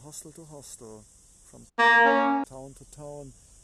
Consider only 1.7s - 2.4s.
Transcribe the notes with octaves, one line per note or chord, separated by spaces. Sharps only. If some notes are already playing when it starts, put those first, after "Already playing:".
A#3
C#4